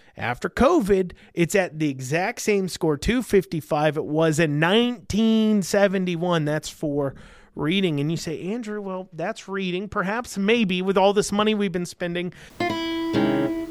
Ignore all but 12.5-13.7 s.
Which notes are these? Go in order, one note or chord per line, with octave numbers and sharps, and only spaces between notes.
F4
E4
C3 D#3 G#3 C#4